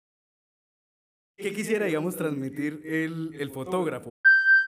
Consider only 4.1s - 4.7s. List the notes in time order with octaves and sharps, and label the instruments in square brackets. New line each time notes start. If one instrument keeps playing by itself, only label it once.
[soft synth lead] G6